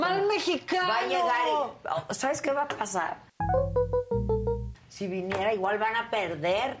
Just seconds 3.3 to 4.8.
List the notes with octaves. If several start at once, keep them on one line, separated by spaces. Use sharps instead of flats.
A1 G2 E3 G#5
F#5
C5
C#5
B4
B4
B1 A#2 G3 A#4
A4
A#4